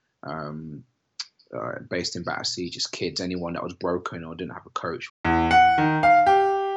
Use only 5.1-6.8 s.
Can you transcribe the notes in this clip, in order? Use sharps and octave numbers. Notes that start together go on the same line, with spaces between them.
E2
F#5
D#3
F5
G4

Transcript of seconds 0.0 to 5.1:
Um, uh, based in Battersea, just kids, anyone that was broken or didn't have a coach